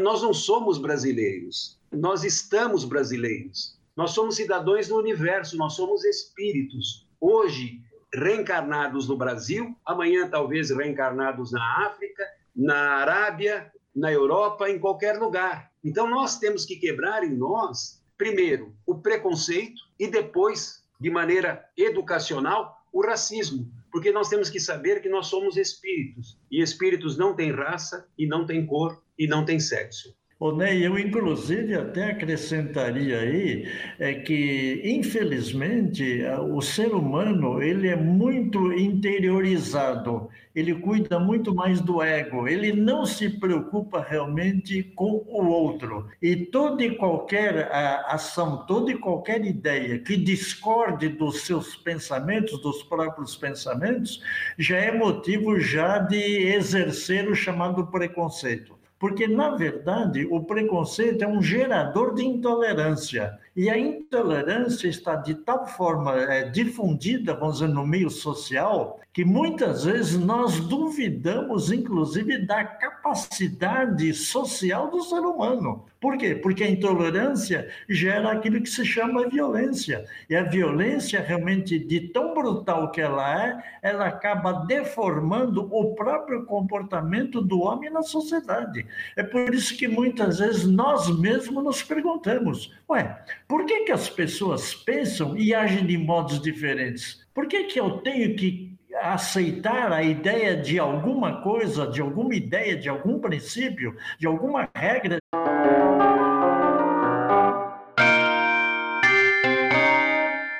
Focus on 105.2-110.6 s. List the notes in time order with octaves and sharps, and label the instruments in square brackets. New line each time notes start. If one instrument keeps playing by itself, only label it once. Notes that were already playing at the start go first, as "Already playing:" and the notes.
[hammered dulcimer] E3
D3
C#3
F#3
G4
B4
F3
D4
A#4
B2
G3
[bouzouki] A#3 D#4 F4 [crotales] F6 G6 D7
[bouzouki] G4 [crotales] A6 C7
[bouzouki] C4
C#4 D#4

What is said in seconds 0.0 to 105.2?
Nós não somos brasileiros. Nós estamos brasileiros. Nós somos cidadãos do universo, nós somos espíritos. Hoje, reencarnados no Brasil, amanhã, talvez, reencarnados na África, na Arábia, na Europa, em qualquer lugar. Então nós temos que quebrar em nós, primeiro, o preconceito e depois, de maneira educacional, o racismo, porque nós temos que saber que nós somos espíritos e espíritos não têm raça e não têm cor e não têm sexo. Ney, eu inclusive até acrescentaria aí é que, infelizmente, o ser humano ele é muito interiorizado, ele cuida muito mais do ego, ele não se preocupa realmente com o outro. E toda e qualquer ação, toda e qualquer ideia que discorde dos seus pensamentos, dos próprios pensamentos, já é motivo já de exercer o chamado preconceito. Porque, na verdade, o preconceito é um gerador de intolerância. E a intolerância está de tal forma é, difundida, vamos dizer, no meio social, que muitas vezes nós duvidamos, inclusive, da capacidade social do ser humano. Por quê? Porque a intolerância gera aquilo que se chama violência. E a violência, realmente, de tão brutal que ela é, ela acaba deformando o próprio comportamento do homem na sociedade. É por isso que muitas vezes nós mesmos nos perguntamos: ué, por que, que as pessoas pensam e agem de modos diferentes? Por que, que eu tenho que aceitar a ideia de alguma coisa, de alguma ideia, de algum princípio, de alguma regra,